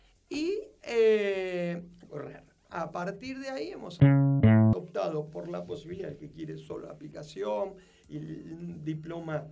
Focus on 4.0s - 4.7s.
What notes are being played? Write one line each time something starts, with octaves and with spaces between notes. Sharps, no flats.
C#3
A2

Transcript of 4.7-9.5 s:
optado por la posibilidad que quiere solo aplicación, y el diploma